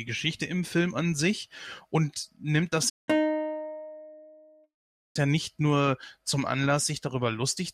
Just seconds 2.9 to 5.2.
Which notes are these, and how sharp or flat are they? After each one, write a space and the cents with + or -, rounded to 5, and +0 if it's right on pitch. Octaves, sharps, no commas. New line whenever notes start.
D#4 -15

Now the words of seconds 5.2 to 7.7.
ja nicht nur zum Anlass, sich darüber lustig